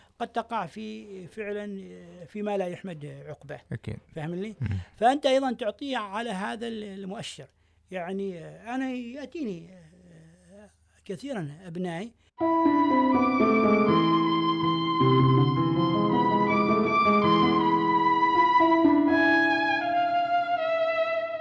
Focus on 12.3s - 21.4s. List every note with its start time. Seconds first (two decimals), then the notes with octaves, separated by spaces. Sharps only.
12.40 E4 B5
12.65 D4
12.90 C4
13.14 B3 D6
13.40 A3
13.63 G#3
13.88 E3 C6
14.26 C6
14.63 E3 C6
15.00 C3
15.19 C3
15.37 D3 C6
15.56 E3
15.75 F3 C6
15.94 G#3
16.12 B3 B5
16.30 G#3
16.49 G#3 D6
16.68 A3
16.86 A3 D6
17.05 G#3
17.23 E3 C6
17.42 B3
17.61 B5
18.35 F4
18.60 E4
18.84 D4
19.10 E4 G#5
19.84 F5
20.59 E5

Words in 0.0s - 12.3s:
قد تقع في فعلا آه، فيما لا يحمد عقبه أكيد. فاهمني؟ فأنت أيضا تعطيه على هذا المؤشر. يعني آه، أنا يأتيني كثيرا أبنائي